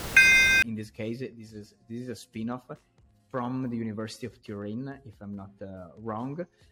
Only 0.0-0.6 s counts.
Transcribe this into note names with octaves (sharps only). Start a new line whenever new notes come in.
G6 C7 D#7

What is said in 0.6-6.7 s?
In this case, this is this is a spin-off from the University of Turin, if I'm not uh, wrong,